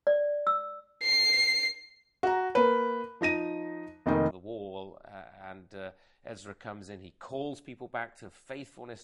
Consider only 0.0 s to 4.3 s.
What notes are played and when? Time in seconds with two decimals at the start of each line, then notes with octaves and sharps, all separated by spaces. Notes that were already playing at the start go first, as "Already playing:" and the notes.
0.07 D5
0.47 E6
1.03 C7
2.23 F#4 A#5
2.55 A#3 B4
3.21 F3 D#4 A#6 D#7
4.06 F1 D#3 A#3 D#4